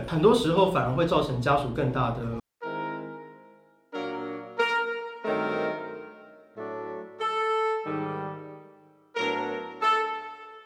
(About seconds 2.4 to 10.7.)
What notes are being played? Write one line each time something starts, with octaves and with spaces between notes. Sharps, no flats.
D#3 G#3 C4 E4 A#4
A#2 F#3 A#3 D4 A#4
A#4
G2 D#3 F#3 A3 C4 A#4
A2 F#3 A3 D4
A4
G#2 D#3 G3
A2 F#3 B3 D4 A#4
A4